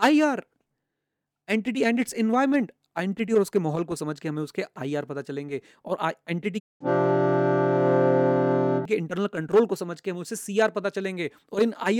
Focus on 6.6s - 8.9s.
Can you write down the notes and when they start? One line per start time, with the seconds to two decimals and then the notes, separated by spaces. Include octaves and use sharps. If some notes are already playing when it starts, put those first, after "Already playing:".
6.83 C3 F3 C4 D4